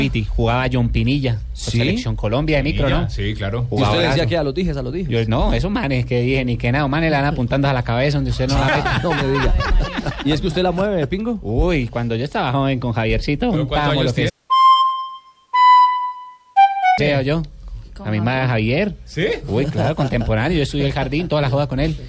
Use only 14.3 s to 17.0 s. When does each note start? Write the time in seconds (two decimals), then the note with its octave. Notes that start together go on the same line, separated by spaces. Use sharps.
14.50 C6
15.54 B5
16.56 G5
16.82 F#5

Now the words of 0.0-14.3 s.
Uy, jugaba John Pinilla. Sí. Selección Colombia de micro, ¿no? sí, claro. ¿Y Jugaba usted decía que a los dijes, a los dijes? Yo, no, esos manes que dije, ni que nada, manes le dan apuntando a la cabeza donde usted no la ve. no me diga. ¿Y es que usted la mueve, Pingo? Uy, cuando yo estaba joven con Javiercito, ¿Pero cuántos juntábamos lo que tiene?